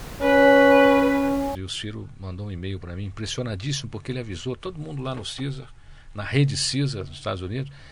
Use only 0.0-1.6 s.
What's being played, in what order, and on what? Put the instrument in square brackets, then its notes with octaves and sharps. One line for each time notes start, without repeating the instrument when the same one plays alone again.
[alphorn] C#4 [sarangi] B4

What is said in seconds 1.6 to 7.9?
E o Ciro mandou um e-mail para mim impressionadíssimo porque ele avisou todo mundo lá no Caesar, na rede Caesar dos Estados Unidos.